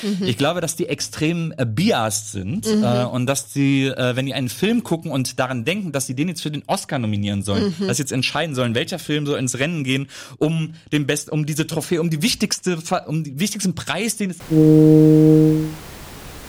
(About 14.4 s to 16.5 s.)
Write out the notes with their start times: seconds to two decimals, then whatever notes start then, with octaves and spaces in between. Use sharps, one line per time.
14.51 D#3